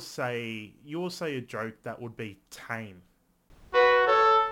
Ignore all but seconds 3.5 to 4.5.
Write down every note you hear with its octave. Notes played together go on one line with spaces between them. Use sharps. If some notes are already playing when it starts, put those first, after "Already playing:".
F#4 B4
A4 C#5